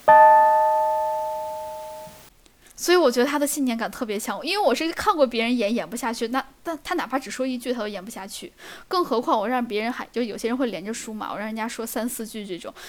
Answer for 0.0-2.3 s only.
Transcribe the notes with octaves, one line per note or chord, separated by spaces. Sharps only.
D#5 A5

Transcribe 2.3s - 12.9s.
所以我觉得他的信念感特别强，因为我是看过别人演演不下去，那但他哪怕只说一句他都演不下去，更何况我让别人喊，就有些人会连着说嘛，我让人家说三四句这种，